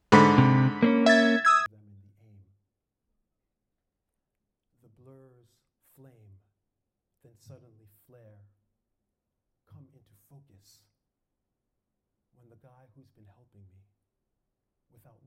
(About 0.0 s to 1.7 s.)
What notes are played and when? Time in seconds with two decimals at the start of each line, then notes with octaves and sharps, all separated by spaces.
0.12 G#2 D3 B5 B6
0.38 C3
0.83 A#3 C4 C#4
1.06 E5 G#6 A6
1.45 D#6 E6 G#6